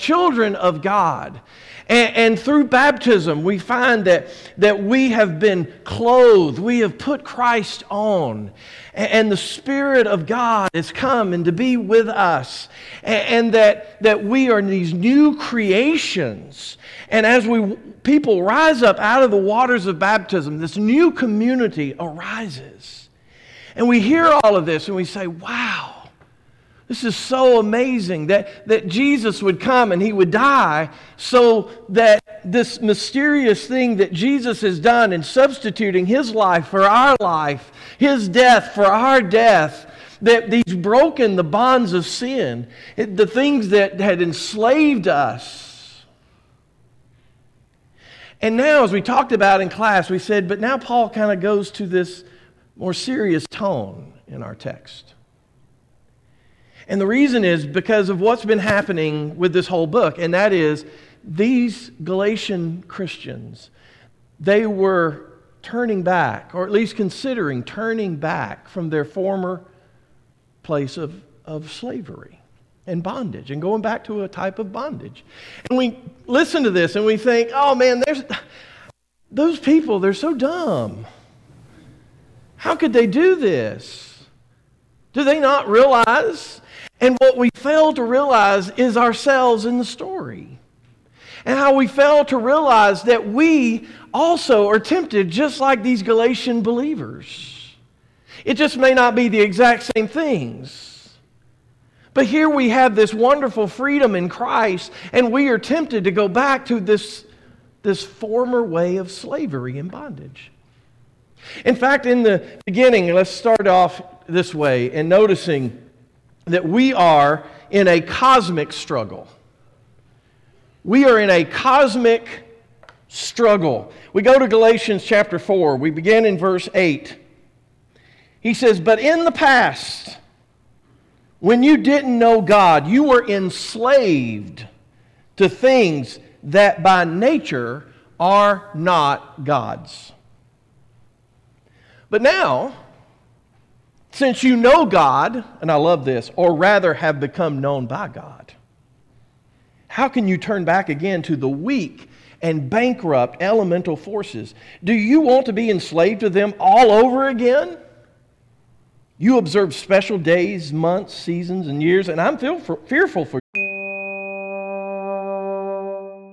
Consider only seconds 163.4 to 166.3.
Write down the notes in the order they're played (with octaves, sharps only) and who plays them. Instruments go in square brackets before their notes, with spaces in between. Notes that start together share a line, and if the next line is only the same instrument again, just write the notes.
[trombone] G3 [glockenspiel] D#7